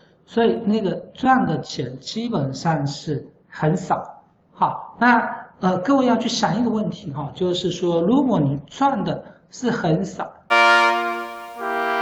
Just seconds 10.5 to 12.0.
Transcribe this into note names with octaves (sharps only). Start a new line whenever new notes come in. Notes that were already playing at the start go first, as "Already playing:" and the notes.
Already playing: A#3 F4 A#4 D5
A#3 E4 G4